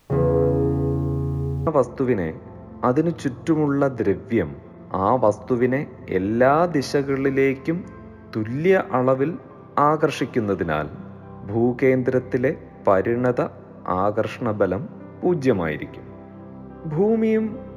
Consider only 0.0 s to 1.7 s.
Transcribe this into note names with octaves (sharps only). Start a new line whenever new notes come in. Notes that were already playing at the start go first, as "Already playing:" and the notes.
E2 C#3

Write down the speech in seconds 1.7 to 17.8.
വസ്തുവിനെ അതിനു ചുറ്റുമുള്ള ദ്രവ്യം ആ വസ്തുവിനെ എല്ലാ ദിശകളിലേക്കും തുല്യ അളവിൽ ആകർഷിക്കുന്നതിനാൽ ഭൂകേന്ദ്രത്തിലെ പരിണത ആകർഷണ ബലം പൂജ്യമായിരിക്കും. ഭൂമിയും